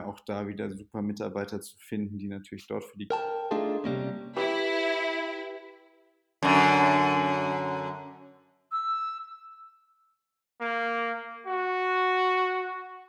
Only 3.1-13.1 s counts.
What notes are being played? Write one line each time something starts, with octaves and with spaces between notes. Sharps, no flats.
A#4 G5 A5
A3 D4 D#4 F4 G#4 A4
C3 G3 A#3 C#4
E4 G4 B4 E6
F#2 D3
E6
A#3
F#4